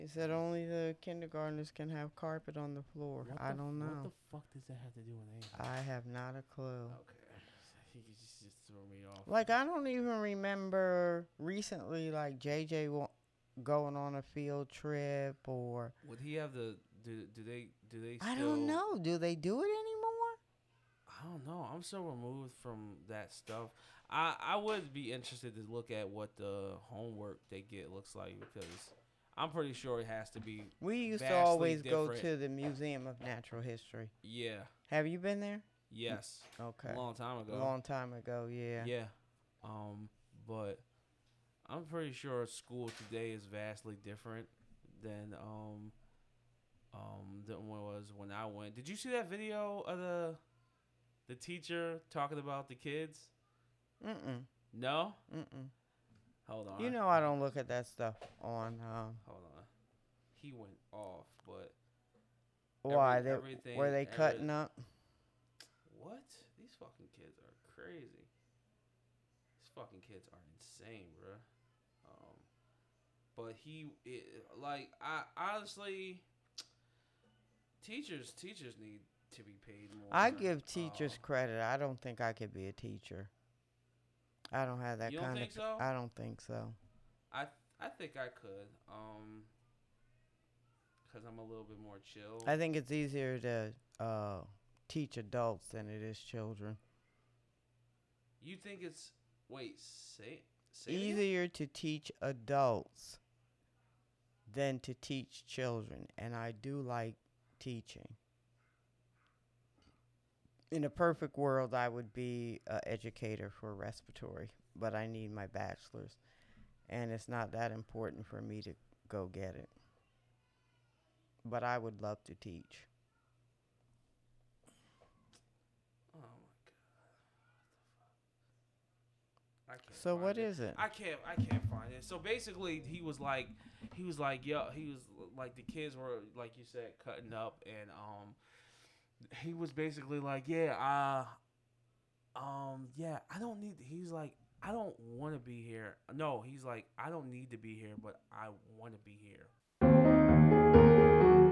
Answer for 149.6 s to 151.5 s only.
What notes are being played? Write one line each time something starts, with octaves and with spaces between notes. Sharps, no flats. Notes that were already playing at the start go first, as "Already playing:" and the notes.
D#2 C4
D#4
D#2
G#4
D#2 A#4
G#4
F#3 F#4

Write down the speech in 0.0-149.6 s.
She said only the kindergartners can have carpet on the floor. What I the- don't know. What know. the fuck does that have to do with anything? I have not a clue. okay. He just, just threw me off. Like I don't even remember recently like JJ wa- going on a field trip or Would he have the? Do, do they? Do they? Still, I don't know. Do they do it anymore? I don't know. I'm so removed from that stuff. I I would be interested to look at what the homework they get looks like because I'm pretty sure it has to be. We used to always go to the Museum of Natural History. Yeah. Have you been there? Yes. Okay. A long time ago. A long time ago, yeah. Yeah. Um, but I'm pretty sure school today is vastly different than um um than what it was when I went. Did you see that video of the the teacher talking about the kids? Mm-mm. No? Mm-mm. Hold on. You know I don't look at that stuff on um Hold on. He went off, but why Every- they everything- were they every- cutting up? What? These fucking kids are crazy. These fucking kids are insane, bruh. Um, but he, it, like, I honestly, teachers, teachers need to be paid more. I give teachers Um, credit. I don't think I could be a teacher. I don't have that You don't kind think of. so? I don't think so. I, I think I could. Um, cause I'm a little bit more chill. I think it's easier to uh, teach adults than it is children. you think it's wait, say, say? Easier to teach adults than to teach children, and I do like teaching. In a perfect world, I would be an educator for respiratory, but I need my bachelor's, and it's not that important for me to go get it. But I would love to teach. Oh my god. I can't So what it. is it? I can't I can't find it. So basically he was like he was like yo he was like the kids were like you said cutting up and um he was basically like yeah uh um yeah I don't need he's like I don't want to be here. No, he's like I don't need to be here, but I want to be here.